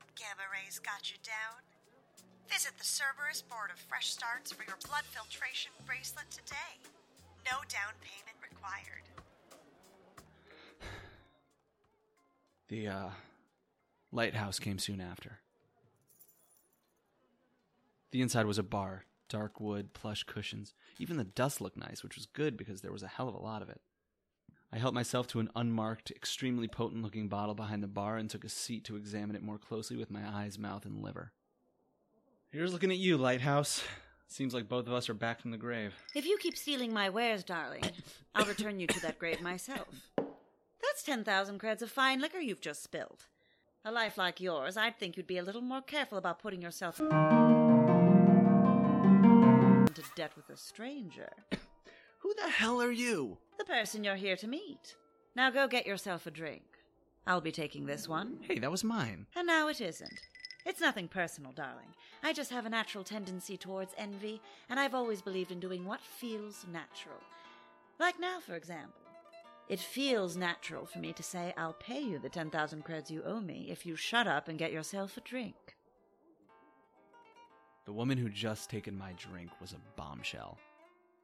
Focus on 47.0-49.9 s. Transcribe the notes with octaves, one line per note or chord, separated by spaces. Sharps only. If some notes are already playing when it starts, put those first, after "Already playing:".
Already playing: D#4
D#3
A#3
A#3
C3
F3
G3
G2
D#3
C4
D3
G3
A#3
C3
G3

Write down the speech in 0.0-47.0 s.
Gamma rays got you down? Visit the Cerberus Board of Fresh Starts for your blood filtration bracelet today. No down payment required. The, uh, lighthouse came soon after. The inside was a bar, dark wood, plush cushions. Even the dust looked nice, which was good because there was a hell of a lot of it. I helped myself to an unmarked, extremely potent looking bottle behind the bar and took a seat to examine it more closely with my eyes, mouth, and liver. Here's looking at you, Lighthouse. Seems like both of us are back from the grave. If you keep stealing my wares, darling, I'll return you to that grave myself. That's 10,000 creds of fine liquor you've just spilled. A life like yours, I'd think you'd be a little more careful about putting yourself